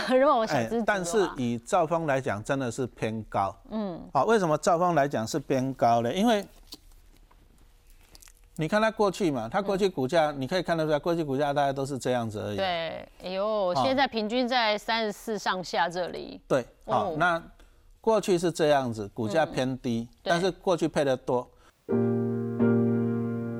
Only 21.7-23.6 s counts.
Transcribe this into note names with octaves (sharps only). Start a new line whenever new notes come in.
A#2 A#3 G4 A#4
A#2 A#3 G4 A#4